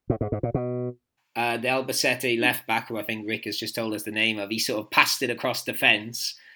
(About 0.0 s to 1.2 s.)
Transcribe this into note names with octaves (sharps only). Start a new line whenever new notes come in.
A2
G#2
G#2
A#2
B2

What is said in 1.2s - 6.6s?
uh, the Albacete left back, who I think Rick has just told us the name of, he sort of passed it across the fence,